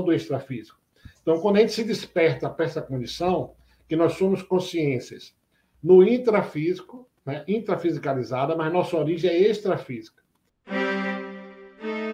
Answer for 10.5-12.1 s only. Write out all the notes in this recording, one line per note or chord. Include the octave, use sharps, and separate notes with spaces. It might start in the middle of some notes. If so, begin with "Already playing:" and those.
G3 C4 G4
A3 D#4 A4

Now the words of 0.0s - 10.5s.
do extrafísico. Então, quando a gente se desperta para essa condição, que nós somos consciências no intrafísico, né? intrafisicalizada, mas nossa origem é extrafísica.